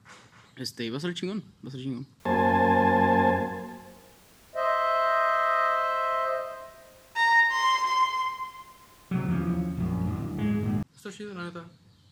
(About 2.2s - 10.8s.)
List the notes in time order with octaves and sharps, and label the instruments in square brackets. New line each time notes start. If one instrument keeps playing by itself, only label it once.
[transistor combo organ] F#2 A#3 C5 G#5 A5
[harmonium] C5 D#5 E5
[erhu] A#5
C6
C6
[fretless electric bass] C3 F#3
D#2 E3 F3 C#4
A#1 F#2
D1
G#2 G#3
D2 A#2